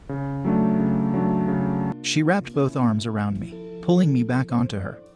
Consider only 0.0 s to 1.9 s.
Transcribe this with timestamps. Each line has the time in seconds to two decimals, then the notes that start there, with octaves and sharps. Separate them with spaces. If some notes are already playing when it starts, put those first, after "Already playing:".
0.09 C#3
0.44 F#3 A3 D4
0.79 C#3
1.14 F#3 A3 D4
1.48 C#3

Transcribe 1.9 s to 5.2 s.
She wrapped both arms around me, pulling me back onto her.